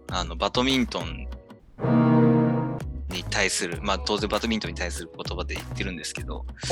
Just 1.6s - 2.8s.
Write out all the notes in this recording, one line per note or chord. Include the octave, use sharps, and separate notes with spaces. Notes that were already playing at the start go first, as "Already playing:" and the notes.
C3 D#3 E3 A#3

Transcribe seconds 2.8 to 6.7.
に対する、まあ当然バドミントンに対する言葉で言ってるんですけど、ほ